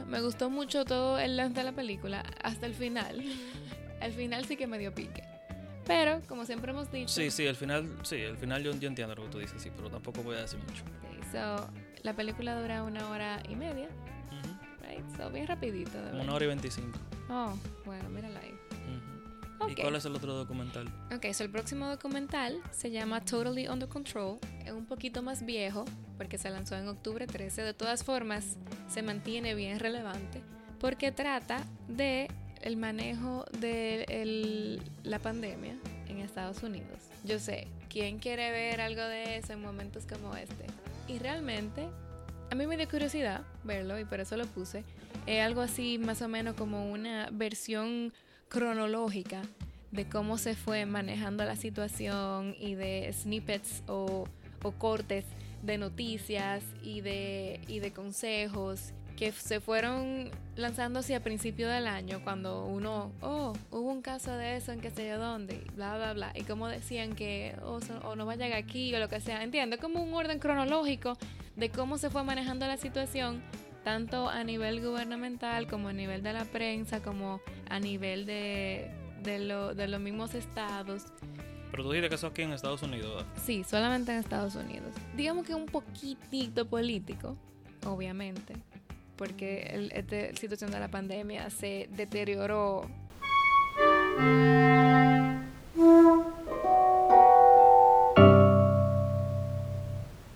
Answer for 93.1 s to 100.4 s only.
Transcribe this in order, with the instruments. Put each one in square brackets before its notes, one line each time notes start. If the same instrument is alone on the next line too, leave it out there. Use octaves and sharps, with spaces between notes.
[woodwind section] C#6
D#4 F#4 G#4 D5
D3 C4
[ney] E4
[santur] C5 D5 D#5
F#4
F#4 A#4 B4 G5
A5
[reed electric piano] G2 C3 D5 E5 C#6 F6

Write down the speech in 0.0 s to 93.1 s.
Me gustó mucho todo el lance de la película hasta el final. Al final sí que me dio pique. Pero, como siempre hemos dicho, Sí, sí, el final, sí, el final yo, yo entiendo lo que tú dices, sí, pero tampoco voy a decir mucho. sí, so, la película dura una hora y media, Ujú. right? So, bien rapidito. de una hora y veinticinco. Oh, bueno, mírala ahí. Ujú. ¿Y Ok. cuál es el otro documental? Ok, so el próximo documental se llama Totally Under Control. Es un poquito más viejo porque se lanzó en octubre 13. De todas formas, se mantiene bien relevante porque trata de el manejo de la pandemia en Estados Unidos. Yo sé, ¿quién quiere ver algo de eso en momentos como este? Y realmente, a mí me dio curiosidad verlo y por eso lo puse. Es algo así más o menos como una versión cronológica de cómo se fue manejando la situación y de snippets o, cortes de noticias y de consejos que se fueron lanzándose a principio del año cuando uno, oh, hubo un caso de eso en que sé yo dónde, bla, bla, bla, y como decían que, oh, so- o no vayan aquí o lo que sea, entiendo, como un orden cronológico de cómo se fue manejando la situación tanto a nivel gubernamental como a nivel de la prensa, como a nivel de, de, lo- de los mismos estados. Pero tú dices que eso aquí en Estados Unidos. Sí, solamente en Estados Unidos. Digamos que un poquitito político, obviamente, porque esta situación de la pandemia se deterioró